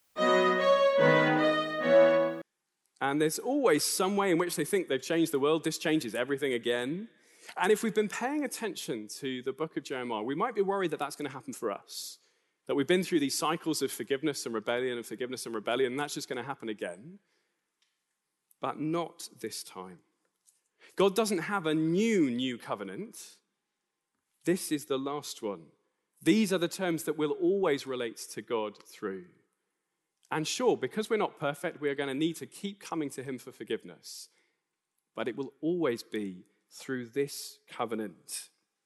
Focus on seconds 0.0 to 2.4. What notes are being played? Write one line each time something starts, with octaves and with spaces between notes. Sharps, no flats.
F#3 B3 D#5
C#5
D#3 G#3 B3 B4
D#5
E3 B3 C#5